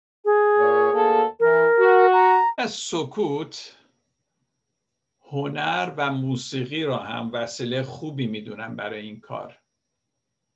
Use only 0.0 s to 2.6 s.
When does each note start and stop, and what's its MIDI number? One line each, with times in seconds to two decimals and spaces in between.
0.25 1.20 68
0.58 0.88 46
0.58 0.88 73
0.93 1.23 38
0.93 1.23 58
0.93 1.23 69
1.40 1.64 52
1.40 2.06 70
1.78 2.37 66
2.13 2.48 82